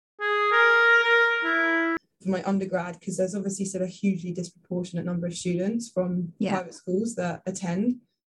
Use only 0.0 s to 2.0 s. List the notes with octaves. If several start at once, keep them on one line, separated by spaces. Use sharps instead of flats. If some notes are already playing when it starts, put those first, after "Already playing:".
G#4
A#4
A#4
E4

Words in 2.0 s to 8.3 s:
for my undergrad, because there's obviously still a hugely disproportionate number of students from yeah. private schools that attend.